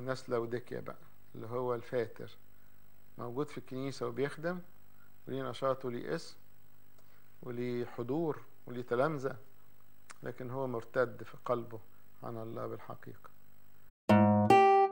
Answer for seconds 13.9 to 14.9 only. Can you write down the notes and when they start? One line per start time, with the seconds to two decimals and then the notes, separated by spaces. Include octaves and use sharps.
14.09 G#2
14.50 G4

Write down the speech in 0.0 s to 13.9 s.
الناس لوديكيا بقى اللي هو الفاتر. موجود في الكنيسة وبيخدم وليه نشاط وليه اسم وليه حضور وليه تلامذة لكن هو مرتد في قلبه عن الله بالحقيقة.